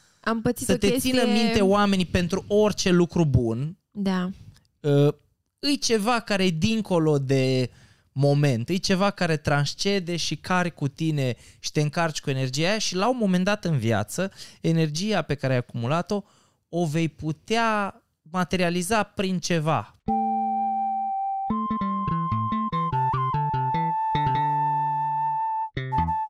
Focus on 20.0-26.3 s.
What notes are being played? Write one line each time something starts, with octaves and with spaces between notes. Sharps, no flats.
A3 G5
A3 C6
A3
G3
D3
E3
A2
A3
E3 C6
C3 A5
C3 C6 D6
D3 A5
C3
E3
D3
C3
D3
C3
A5
E2
A5